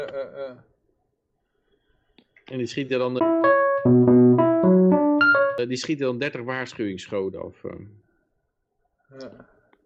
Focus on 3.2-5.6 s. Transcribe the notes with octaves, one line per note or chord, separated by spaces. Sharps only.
E4
C#5
B2
B2
E4
F#3
D4
F6
C#5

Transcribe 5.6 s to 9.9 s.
eh, die schieten dan 30 waarschuwingsschoten af. eh. ja.